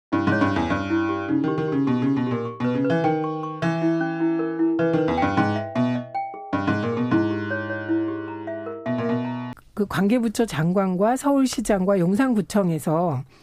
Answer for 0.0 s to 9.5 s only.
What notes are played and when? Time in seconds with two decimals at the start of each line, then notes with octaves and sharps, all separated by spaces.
0.12 G2 E4
0.27 G#2 C#5
0.41 G2
0.51 C#4
0.56 E2
0.70 G2 C#4
0.90 E4
1.09 G4
1.28 C#3 D#4
1.44 D#3 G4
1.58 D#3
1.68 C#3 G4
1.87 B2 G4
2.02 C#3 G4
2.17 B2
2.27 A#2 G4
2.45 C#6
2.60 B2 B4
2.75 C#3
2.85 B4
2.90 E3
3.04 D#3 G5
3.24 C#6
3.43 C#6
3.62 E3 E5
3.82 E4
4.01 C#4
4.20 E4
4.39 A#4
4.59 E4
4.79 E3 B4
4.93 D#3 B4
5.08 E2
5.17 G2 G5
5.37 G#2 G5
5.56 E5
5.75 B2 E5
5.95 D#5
6.15 G5
6.34 G#4
6.53 G2 D#5
6.67 G#2
6.73 G#4
6.83 A#2
6.92 B2 G#4
7.11 G#2 E4
7.31 G4
7.51 C#5
7.70 C#5
7.89 E4
8.08 G4
8.28 A#5
8.47 E5
8.66 A#4
8.86 B2 E5
8.98 A#2
9.05 B2 E5
9.25 A#5